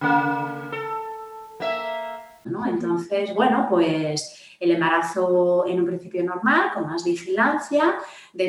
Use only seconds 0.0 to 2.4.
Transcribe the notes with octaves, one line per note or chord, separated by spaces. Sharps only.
C#3 A#3
A4
A#3 E5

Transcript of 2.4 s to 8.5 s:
¿no? Entonces, bueno, pues el embarazo en un principio normal, con más vigilancia. De